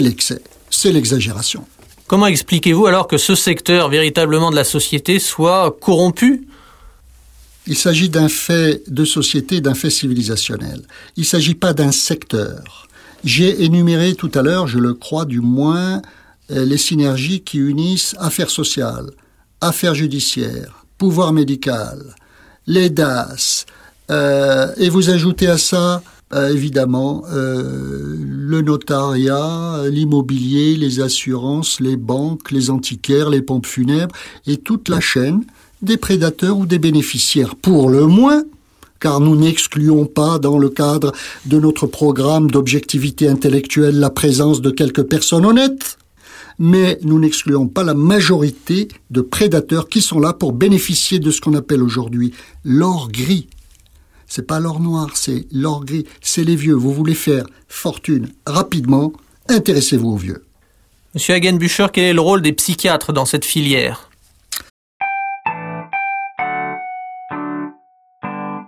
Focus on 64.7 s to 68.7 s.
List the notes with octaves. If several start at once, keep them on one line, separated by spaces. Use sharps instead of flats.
G5
A2 E3 A3 D4 A5
G5
D3 F#3 A3 D4 F#5
D3 F#3 A3 D4
D3 G3 B3 D4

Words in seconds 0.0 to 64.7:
l'excès, c'est l'exagération. Comment expliquez-vous alors que ce secteur véritablement de la société soit corrompu? Il s'agit d'un fait de société, d'un fait civilisationnel. Il ne s'agit pas d'un secteur. J'ai énuméré tout à l'heure, je le crois du moins, euh, les synergies qui unissent affaires sociales, affaires judiciaires, pouvoir médical, les DAS, euh, et vous ajoutez à ça euh, évidemment le notariat, l'immobilier, les assurances, les banques, les antiquaires, les pompes funèbres et toute la chaîne des prédateurs ou des bénéficiaires, pour le moins, car nous n'excluons pas dans le cadre de notre programme d'objectivité intellectuelle la présence de quelques personnes honnêtes, mais nous n'excluons pas la majorité de prédateurs qui sont là pour bénéficier de ce qu'on appelle aujourd'hui l'or gris. C'est pas l'or noir, c'est l'or gris, c'est les vieux. Vous voulez faire fortune rapidement, intéressez-vous aux vieux. Monsieur Hagenbücher, quel est le rôle des psychiatres dans cette filière?